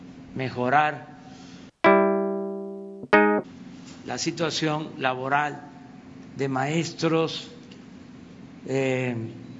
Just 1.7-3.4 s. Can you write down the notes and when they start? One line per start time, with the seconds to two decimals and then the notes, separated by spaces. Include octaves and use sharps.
1.84 G3 E4
3.13 G#3 D#4